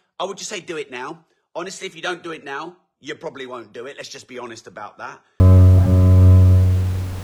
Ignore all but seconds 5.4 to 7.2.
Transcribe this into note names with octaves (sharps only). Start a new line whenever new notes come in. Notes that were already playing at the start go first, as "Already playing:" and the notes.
Already playing: F#2
F#2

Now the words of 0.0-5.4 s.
I would just say do it now. Honestly, if you don't do it now, you probably won't do it. Let's just be honest about that.